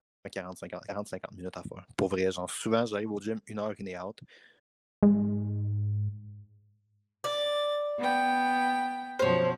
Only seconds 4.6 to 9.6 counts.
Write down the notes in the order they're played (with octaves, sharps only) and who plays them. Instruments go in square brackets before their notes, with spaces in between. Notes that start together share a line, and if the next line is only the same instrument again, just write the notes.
[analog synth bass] G#2
[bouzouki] D5 [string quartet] A6
[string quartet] B3 G5
[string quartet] F#2 B2 F3 [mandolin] C5 C#5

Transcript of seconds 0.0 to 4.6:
40-50 minutes à faire. Pour vrai, genre, souvent, j'arrive au gym une heure in et out.